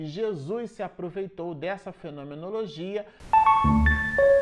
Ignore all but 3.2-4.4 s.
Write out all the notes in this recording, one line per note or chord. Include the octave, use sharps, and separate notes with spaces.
A5
C#6
D2
A6
C#5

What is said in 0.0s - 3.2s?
Jesus se aproveitou dessa fenomenologia